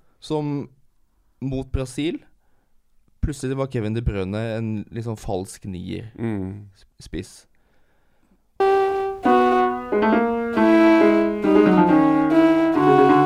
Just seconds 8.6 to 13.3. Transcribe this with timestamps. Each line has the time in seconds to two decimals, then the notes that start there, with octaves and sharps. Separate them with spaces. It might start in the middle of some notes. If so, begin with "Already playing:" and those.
Already playing: G4
9.25 B3 F#4
9.92 G#3
10.02 A3
10.12 A#3
10.57 A3 E4
11.01 G#3
11.44 G3 D#4
11.55 G#3
11.66 F#3
11.77 F3
11.89 D#3 C#4
12.32 E4
12.75 D3 F#4
12.87 C#3
12.98 C#3
13.09 D3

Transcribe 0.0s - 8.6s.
Som mot Brasil Plutselig var Kevin De Brønne en litt sånn falsk nier-spiss. mm,